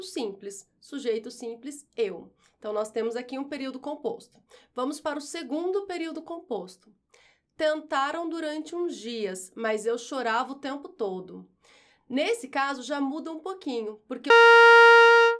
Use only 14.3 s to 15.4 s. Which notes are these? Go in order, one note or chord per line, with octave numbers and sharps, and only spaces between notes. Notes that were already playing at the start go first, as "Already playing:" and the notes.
Already playing: A#4